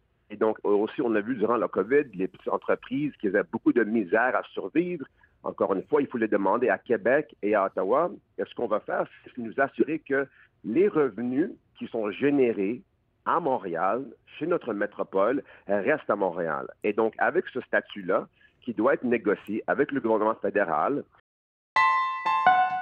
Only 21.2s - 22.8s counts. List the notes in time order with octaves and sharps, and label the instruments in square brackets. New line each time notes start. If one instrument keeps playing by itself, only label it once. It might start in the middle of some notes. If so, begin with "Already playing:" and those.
[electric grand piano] A5 C6 B6
G#5 A5 C6
[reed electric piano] F#5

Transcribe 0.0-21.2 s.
Et donc, aussi, on a vu durant la COVID, les petites entreprises qui avaient beaucoup de misère à survivre. Encore une fois, il faut les demander à Québec et à Ottawa. Et ce qu'on va faire, c'est nous assurer que les revenus qui sont générés à Montréal, chez notre métropole, restent à Montréal. Et donc, avec ce statut-là, qui doit être négocié avec le gouvernement fédéral,